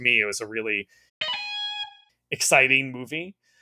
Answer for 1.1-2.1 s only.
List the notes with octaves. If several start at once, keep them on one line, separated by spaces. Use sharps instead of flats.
D#5
B5
G#5